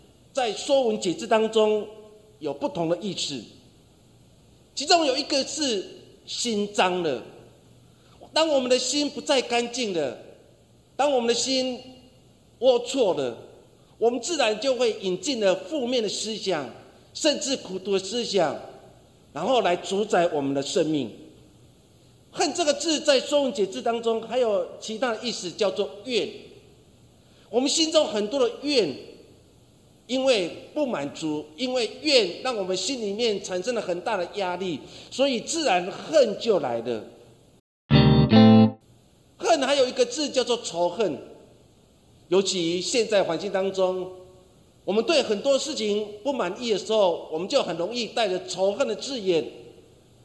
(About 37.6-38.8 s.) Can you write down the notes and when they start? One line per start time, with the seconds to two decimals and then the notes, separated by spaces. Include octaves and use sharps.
37.91 D2 C3 D#3 G3
38.31 A2 A3 C4